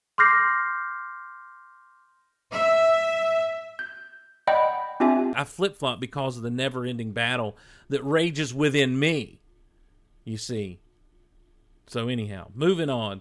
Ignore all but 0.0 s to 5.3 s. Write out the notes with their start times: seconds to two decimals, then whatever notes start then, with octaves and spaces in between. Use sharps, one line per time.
0.18 C6 D6 F6 G6 A#6 C7
2.53 E5
3.79 G6
4.47 D5 D#5 F#5 G5 B5 G6
5.00 C4 D4 F4 G4 E5 G#5